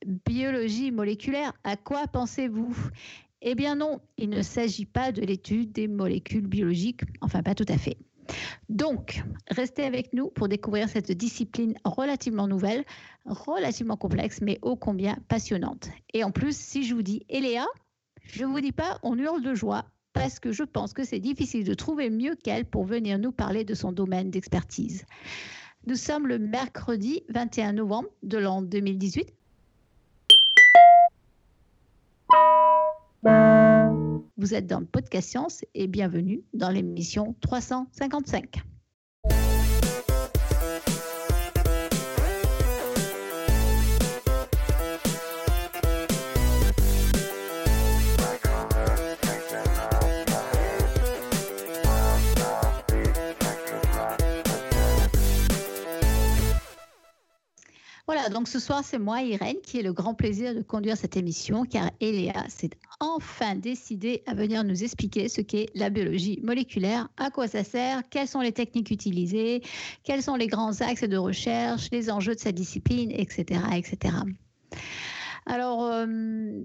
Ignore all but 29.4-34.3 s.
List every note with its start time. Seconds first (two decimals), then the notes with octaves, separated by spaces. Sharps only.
30.30 G7
30.57 B6
30.75 F5
32.30 D#5 B5
33.25 D#2 A3 A4